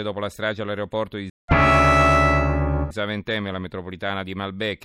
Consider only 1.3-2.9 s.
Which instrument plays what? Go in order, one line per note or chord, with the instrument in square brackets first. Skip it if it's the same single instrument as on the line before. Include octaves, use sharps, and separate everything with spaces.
[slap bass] D2 C#3 [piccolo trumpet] E5